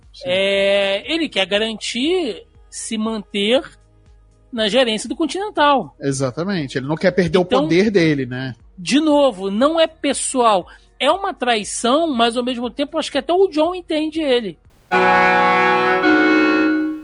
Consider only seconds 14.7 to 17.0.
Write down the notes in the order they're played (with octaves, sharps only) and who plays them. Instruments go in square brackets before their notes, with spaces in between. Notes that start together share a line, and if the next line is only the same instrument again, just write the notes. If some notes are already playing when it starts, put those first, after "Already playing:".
[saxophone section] B2 E3 F#3 [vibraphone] G#5 C#6
[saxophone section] D2 C#4 F#4 [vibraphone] D#4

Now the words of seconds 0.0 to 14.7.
sim. é, ele quer garantir se manter na gerência do Continental. Exatamente. Ele não quer perder Então- o poder dele, né? de novo, não é pessoal. É uma traição, mas ao mesmo tempo acho que até o John entende ele.